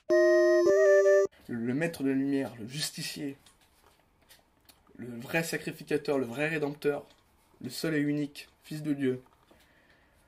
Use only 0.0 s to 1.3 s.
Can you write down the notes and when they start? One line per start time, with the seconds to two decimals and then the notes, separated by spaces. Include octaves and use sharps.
0.09 F4 D#5
0.66 G4 D5
0.77 D#5
0.85 D5
1.04 D5